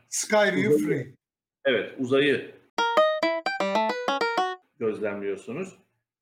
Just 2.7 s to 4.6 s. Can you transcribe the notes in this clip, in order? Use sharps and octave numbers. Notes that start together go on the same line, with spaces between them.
A#4
D#5
E4
G5
G3
A3
B4
C#4
A#4
F#4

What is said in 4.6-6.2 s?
gözlemliyorsunuz.